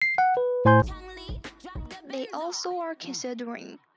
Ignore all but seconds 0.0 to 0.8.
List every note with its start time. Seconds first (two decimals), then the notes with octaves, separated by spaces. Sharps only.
0.02 C7
0.18 F#5
0.37 B4
0.65 A2 C5 G#5 C6 G6